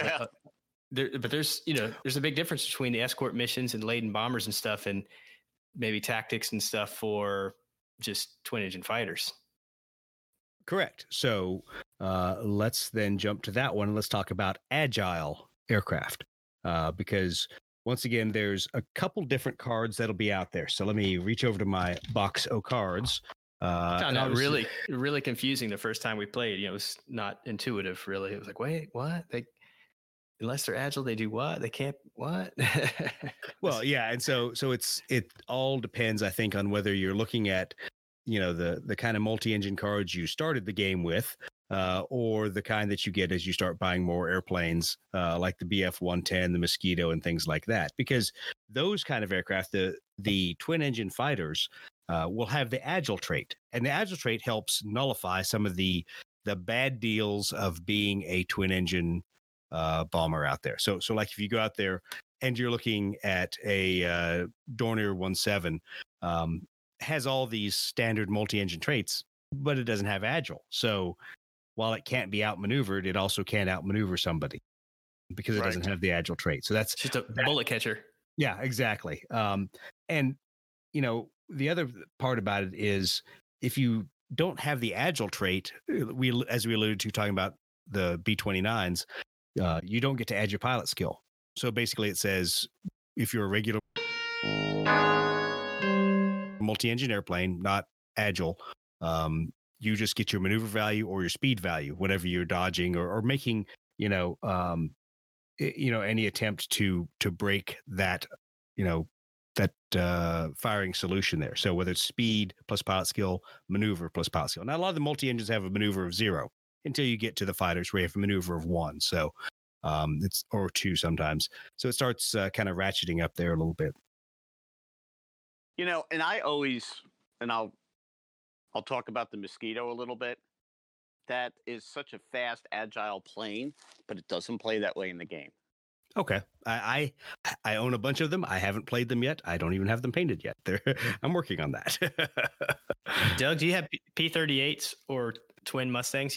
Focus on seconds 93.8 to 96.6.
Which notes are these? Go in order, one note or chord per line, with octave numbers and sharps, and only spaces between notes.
A#4
G#1
G#3 B3 D4 C#5
G3 C5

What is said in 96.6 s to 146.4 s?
multi-engine airplane, not agile, um, you just get your maneuver value or your speed value, whatever you're dodging or, or making. You know, um, you know, any attempt to to break that, you know, that uh, firing solution there. So whether it's speed plus pilot skill, maneuver plus pilot skill. Now a lot of the multi engines have a maneuver of zero until you get to the fighters where you have a maneuver of one. So um, it's or two sometimes. So it starts uh, kind of ratcheting up there a little bit. You know, and I always, and I'll, I'll talk about the mosquito a little bit. That is such a fast, agile plane, but it doesn't play that way in the game. Okay, I, I I own a bunch of them. I haven't played them yet. I don't even have them painted yet. They're, I'm working on that. Doug, do you have P thirty eights or twin Mustangs